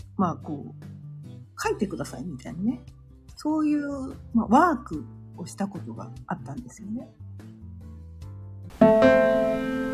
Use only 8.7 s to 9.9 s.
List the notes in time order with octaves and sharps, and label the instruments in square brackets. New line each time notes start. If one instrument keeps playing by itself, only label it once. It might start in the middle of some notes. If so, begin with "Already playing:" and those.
[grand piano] A3 [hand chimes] E5
[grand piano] C4